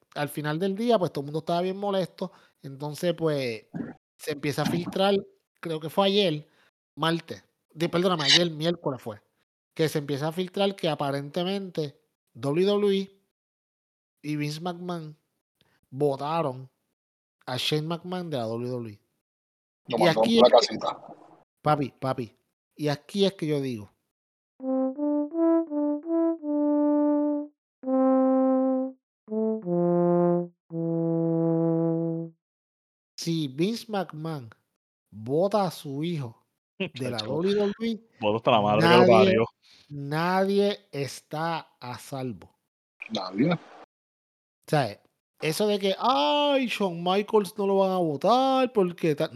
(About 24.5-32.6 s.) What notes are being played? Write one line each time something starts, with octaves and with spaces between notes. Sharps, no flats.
C4
D4
E4
D4
E4
D4
C4
A3
F3
E3